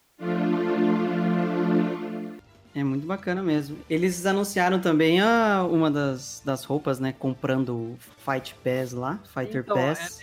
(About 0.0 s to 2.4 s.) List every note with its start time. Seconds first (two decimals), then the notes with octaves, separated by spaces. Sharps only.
0.17 F3 A3 D4 F4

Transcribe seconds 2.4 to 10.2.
É muito bacana mesmo. Eles anunciaram também a, uma das, das roupas, né? Comprando o Fight Pass lá, Fighter então, Pass.